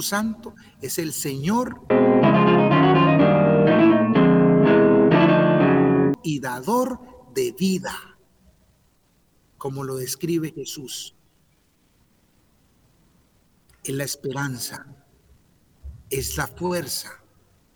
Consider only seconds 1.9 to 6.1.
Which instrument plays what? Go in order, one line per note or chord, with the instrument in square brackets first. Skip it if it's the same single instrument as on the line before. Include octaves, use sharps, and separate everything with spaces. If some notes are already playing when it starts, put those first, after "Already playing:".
Already playing: [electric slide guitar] B2 G#3 C4
F2 C#3 G#3 E4
F3 F4
F3 F4
D#4
F#2 D#3 C#4 F4
F#3 F#4
F3 F4
D#4
F#2 D#3 G3 A#3 D4
A#2 F3 A3 D#4
E3 E4
D#4
D3 F3 G#3 C4
E2 C3 E3 G#3
D3 F3 A3 D4 D#4
E4
D#4
F2 C#3 F#3